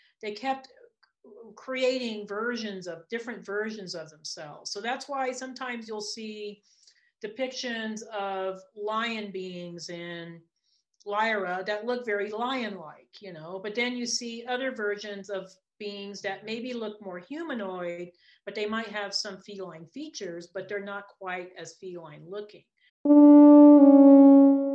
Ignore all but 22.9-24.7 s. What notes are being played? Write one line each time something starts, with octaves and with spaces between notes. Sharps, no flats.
D4
C#4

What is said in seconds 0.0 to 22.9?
they kept creating versions of different versions of themselves. So that's why sometimes you'll see depictions of lion beings in Lyra that look very lion like, you know, but then you see other versions of beings that maybe look more humanoid, but they might have some feline features, but they're not quite as feline looking.